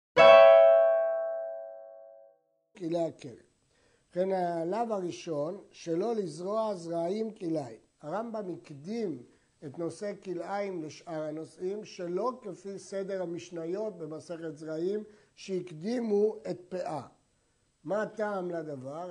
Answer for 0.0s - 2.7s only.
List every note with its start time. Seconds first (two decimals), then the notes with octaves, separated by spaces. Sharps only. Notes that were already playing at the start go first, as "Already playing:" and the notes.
0.16 B4 C#5 E5 G5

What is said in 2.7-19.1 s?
כלאי הכרם. ובכן הלאו הראשון, שלא לזרוע זרעים כלאיים. הרמב"ם הקדים את נושא כלאיים לשאר הנושאים, שלא כפי סדר המשניות במסכת זרעים, שהקדימו את פאה. מה הטעם לדבר?